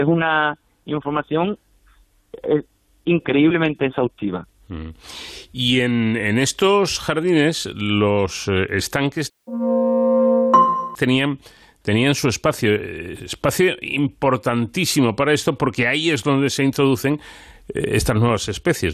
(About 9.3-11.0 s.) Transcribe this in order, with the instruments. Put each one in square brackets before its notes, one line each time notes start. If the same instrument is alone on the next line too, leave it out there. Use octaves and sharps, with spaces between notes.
[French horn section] A#3 C5
[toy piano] C6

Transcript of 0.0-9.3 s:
una información eh, increíblemente exhaustiva. Y en, en estos jardines los eh, estanques